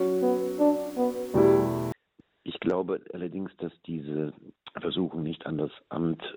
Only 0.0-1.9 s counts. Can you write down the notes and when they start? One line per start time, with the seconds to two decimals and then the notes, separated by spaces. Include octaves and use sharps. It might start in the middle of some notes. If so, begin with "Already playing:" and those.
Already playing: F#3 C#4 F#4 C#5
0.22 B3
0.59 D4
0.97 B3
1.34 E2 B2 G3 A3 E4 G4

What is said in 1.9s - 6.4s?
Ich glaube allerdings, dass diese Versuchung nicht an das Amt